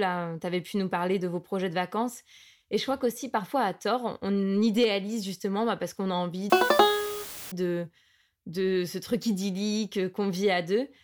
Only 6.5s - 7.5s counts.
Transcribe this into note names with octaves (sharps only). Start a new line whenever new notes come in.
F#4
B4
D5
G#4